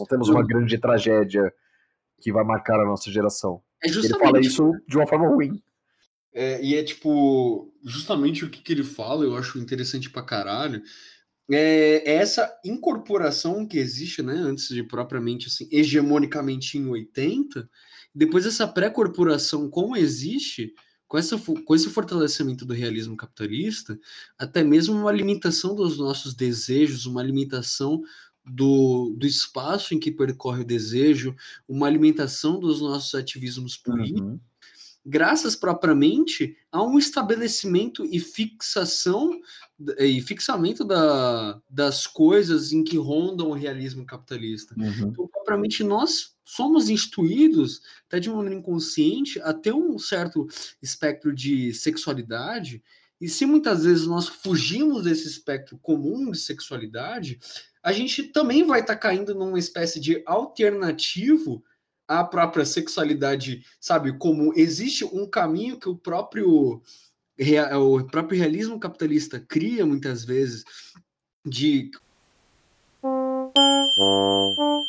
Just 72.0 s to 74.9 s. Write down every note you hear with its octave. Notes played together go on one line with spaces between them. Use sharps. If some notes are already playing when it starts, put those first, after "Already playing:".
C4
C#4 G7
G2
D4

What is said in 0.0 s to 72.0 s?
temos uma uhum. grande tragédia que vai marcar a nossa geração. É ele fala isso de uma forma ruim. É, e é tipo, justamente o que, que ele fala, eu acho interessante pra caralho, é, é essa incorporação que existe, né, antes de propriamente, assim, hegemonicamente em 80, depois essa pré-corporação como existe, com, essa, com esse fortalecimento do realismo capitalista, até mesmo uma limitação dos nossos desejos, uma limitação do, do espaço em que percorre o desejo, uma alimentação dos nossos ativismos políticos, uhum. Graças propriamente a um estabelecimento e fixação e fixamento da, das coisas em que rondam o realismo capitalista. Uhum. Então, propriamente nós somos instituídos, até de maneira inconsciente, a ter um certo espectro de sexualidade, e se muitas vezes nós fugimos desse espectro comum de sexualidade, a gente também vai estar tá caindo numa espécie de alternativo à própria sexualidade, sabe? Como existe um caminho que o próprio, o próprio realismo capitalista cria muitas vezes de,